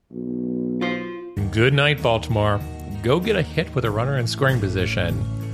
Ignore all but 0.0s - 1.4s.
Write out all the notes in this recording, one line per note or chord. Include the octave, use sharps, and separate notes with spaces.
B1
F4 C5